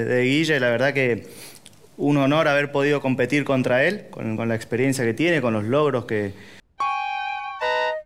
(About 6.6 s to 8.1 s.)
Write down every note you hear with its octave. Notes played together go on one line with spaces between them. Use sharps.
G5 G#5 C#6
B4 D#5 A5 A#5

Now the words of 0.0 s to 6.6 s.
de Guille, la verdad que un honor haber podido competir contra él, con, con la experiencia que tiene, con los logros que,